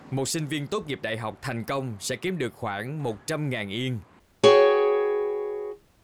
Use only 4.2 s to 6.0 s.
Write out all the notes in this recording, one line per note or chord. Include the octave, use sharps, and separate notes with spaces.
F#4 G#4 B4 C#5 G5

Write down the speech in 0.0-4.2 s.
một sinh viên tốt nghiệp đại học thành công sẽ kiếm được khoảng 100.000 yên